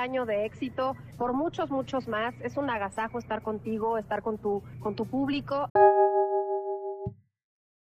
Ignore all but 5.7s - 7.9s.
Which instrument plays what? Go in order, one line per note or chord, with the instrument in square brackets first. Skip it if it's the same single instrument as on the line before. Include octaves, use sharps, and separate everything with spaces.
[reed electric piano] G4 D#5 G#5